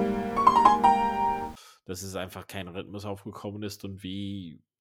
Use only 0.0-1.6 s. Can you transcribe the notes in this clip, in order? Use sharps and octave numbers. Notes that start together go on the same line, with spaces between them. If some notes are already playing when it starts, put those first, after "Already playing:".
Already playing: G#2 G3 A#3
C#6
C6
A#5
G#5 C6
G5 A#5